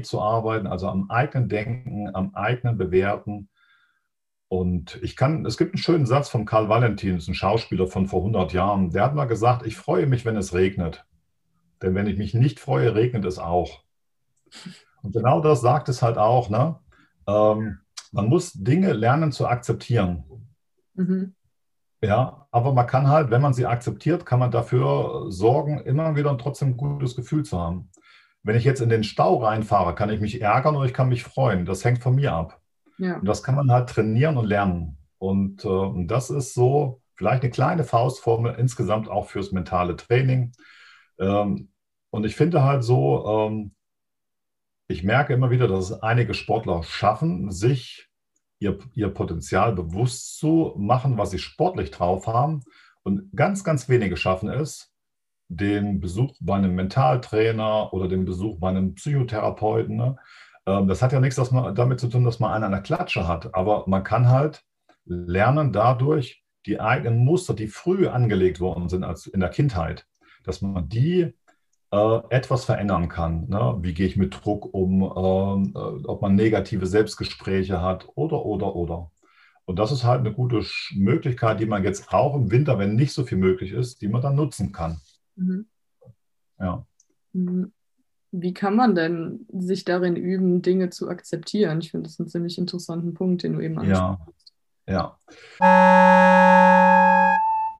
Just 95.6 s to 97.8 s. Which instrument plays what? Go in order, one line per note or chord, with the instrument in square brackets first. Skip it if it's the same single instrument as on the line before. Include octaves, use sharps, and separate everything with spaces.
[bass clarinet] F#3 [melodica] G#5 [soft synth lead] A5